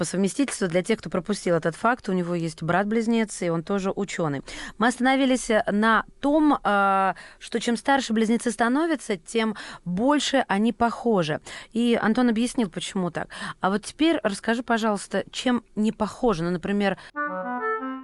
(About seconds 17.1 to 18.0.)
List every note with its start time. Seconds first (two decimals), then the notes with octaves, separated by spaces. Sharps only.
17.16 D4
17.29 F#3
17.43 B3
17.59 A4
17.79 C4